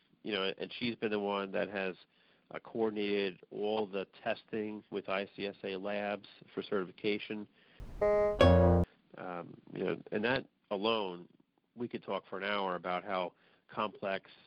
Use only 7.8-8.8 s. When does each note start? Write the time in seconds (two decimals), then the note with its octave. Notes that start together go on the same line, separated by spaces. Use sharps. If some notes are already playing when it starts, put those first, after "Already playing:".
8.01 G#3
8.41 F2 A#2 C#5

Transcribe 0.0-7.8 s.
You know, and she's been the one that has uh, coordinated all the testing with ICSA labs for certification.